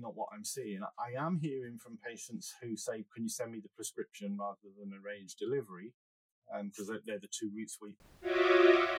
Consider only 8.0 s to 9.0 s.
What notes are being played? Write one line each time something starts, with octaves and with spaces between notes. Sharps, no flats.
F4 F#4 C#5 D#5 E5 D6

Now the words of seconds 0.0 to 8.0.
not what I'm seeing. I am hearing from patients who say, "Can you send me the prescription rather than arrange delivery?" Because um, they're, the two routes we,